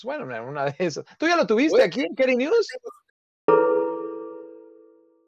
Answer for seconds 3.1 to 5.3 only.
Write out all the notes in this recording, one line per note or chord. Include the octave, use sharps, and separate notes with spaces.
E4 G#4 A4 B4 C#5 A#5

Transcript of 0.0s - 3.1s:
Bueno, una de esas. ¿Tú ya lo tuviste aquí en Kerry News?